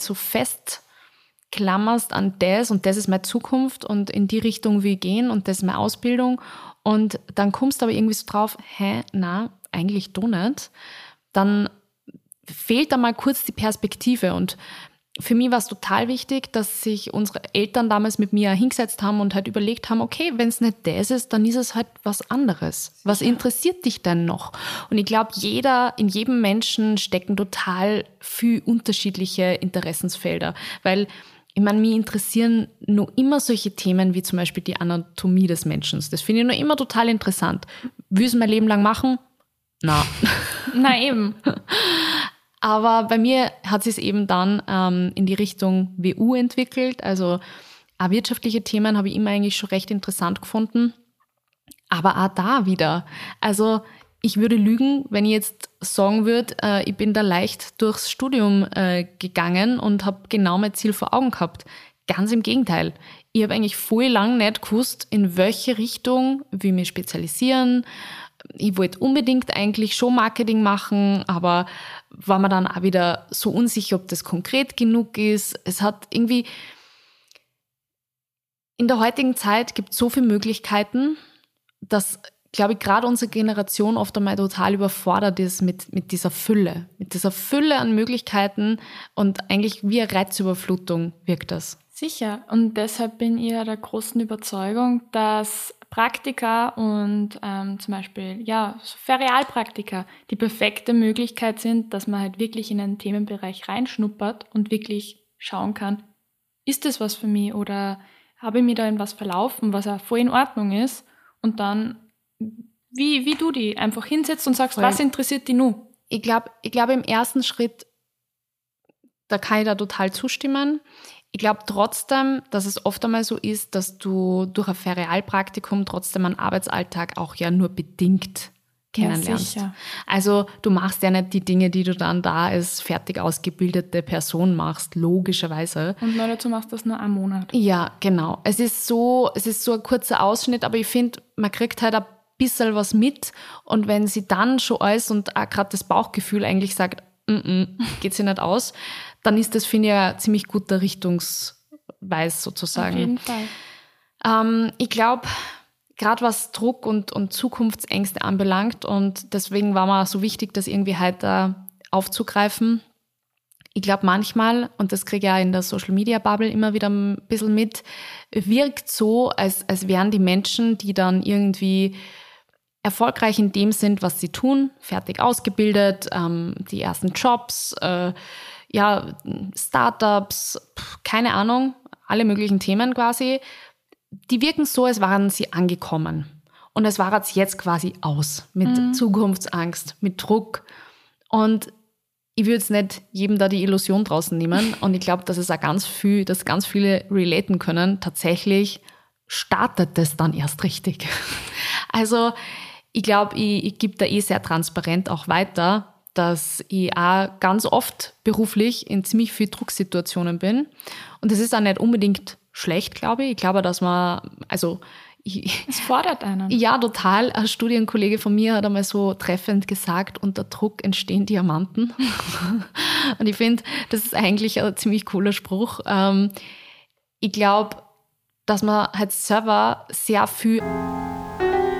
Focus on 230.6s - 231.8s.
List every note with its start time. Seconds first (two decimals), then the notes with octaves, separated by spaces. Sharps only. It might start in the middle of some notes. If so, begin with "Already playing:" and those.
Already playing: F2 C3 F3 A3 G#4
231.40 F#4
231.53 G4